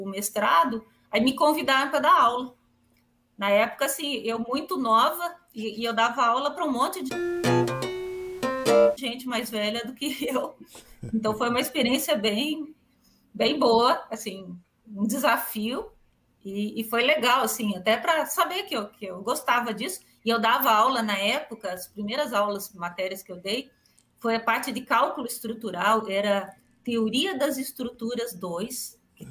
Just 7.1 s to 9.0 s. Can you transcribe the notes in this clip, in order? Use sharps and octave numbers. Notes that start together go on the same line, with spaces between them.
F4
B2 F3 G#4 A5
C3
F#4
C4
G#3 E4 A#4 D5 E5 F5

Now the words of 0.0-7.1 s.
o mestrado, aí me convidaram para dar aula. Na época, assim, eu muito nova, e, e eu dava aula para um monte de